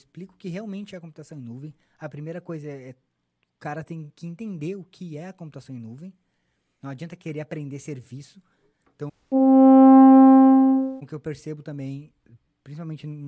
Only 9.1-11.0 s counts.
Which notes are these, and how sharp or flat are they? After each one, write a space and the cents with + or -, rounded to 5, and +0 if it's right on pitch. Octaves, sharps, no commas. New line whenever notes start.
C4 +25